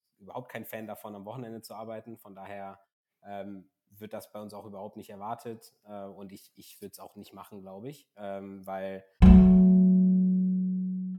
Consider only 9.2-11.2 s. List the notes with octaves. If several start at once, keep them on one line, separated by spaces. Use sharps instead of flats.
F#3 A3